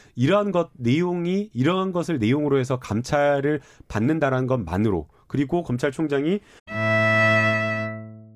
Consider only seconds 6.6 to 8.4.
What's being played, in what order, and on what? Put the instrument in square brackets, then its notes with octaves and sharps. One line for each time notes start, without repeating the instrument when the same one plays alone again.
[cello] A2 E5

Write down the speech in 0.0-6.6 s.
이러한 것 내용이 이러한 것을 내용으로 해서 감찰을 받는다라는 것만으로 그리고 검찰총장이